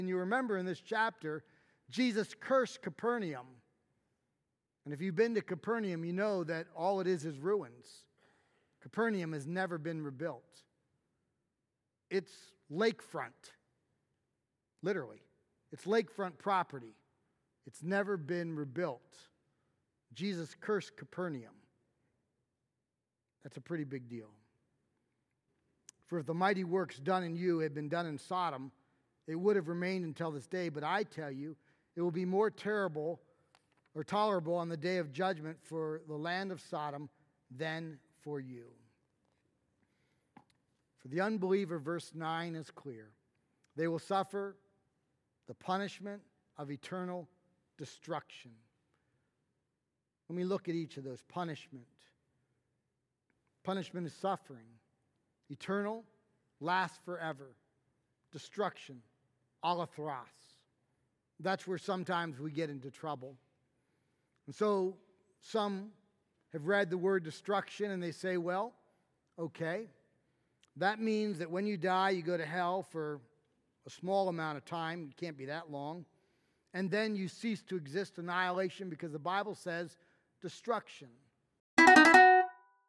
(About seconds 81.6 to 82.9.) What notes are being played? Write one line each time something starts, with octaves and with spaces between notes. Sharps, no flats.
E4
F#4
D#4
E4
F#4